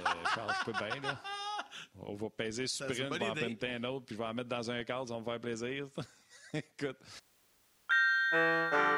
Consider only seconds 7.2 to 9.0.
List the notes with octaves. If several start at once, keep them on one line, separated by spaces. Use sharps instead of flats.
F6 G6 A#6
E3
F2 D3 G3